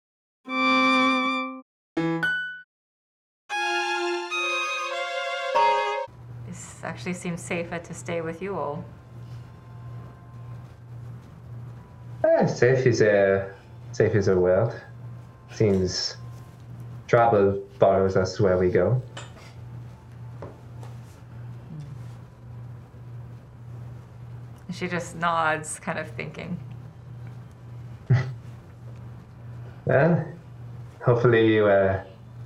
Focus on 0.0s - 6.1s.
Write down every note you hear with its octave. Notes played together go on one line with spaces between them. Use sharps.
C4 D6
E3
F#6
F4 G#5 A5 F6
C5 C#5 D#6
F5
G#4 D5 A#5 C#6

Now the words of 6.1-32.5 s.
this actually seems safer to stay with you all. Eh, safe is a safe is a word. Seems trouble follows us where we go. She just nods, kind of thinking. Well, hopefully you uh,